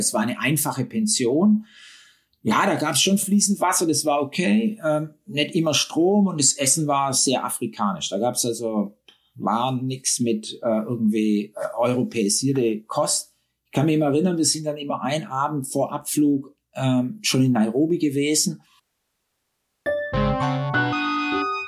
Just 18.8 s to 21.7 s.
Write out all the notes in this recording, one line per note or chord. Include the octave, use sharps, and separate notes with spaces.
D5 A6
G#1 C#3 G#3 C4
C#3 F#5 A5 C#6
B2 D4 A#5 F#6
D#6
G4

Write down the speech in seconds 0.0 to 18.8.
Es war eine einfache Pension. Ja, da gab es schon fließend Wasser, das war okay. Ähm, nicht immer Strom und das Essen war sehr afrikanisch. Da gab es also war nix mit äh, irgendwie äh, europäisierte Kost. Ich kann mich immer erinnern, wir sind dann immer ein Abend vor Abflug ähm, schon in Nairobi gewesen.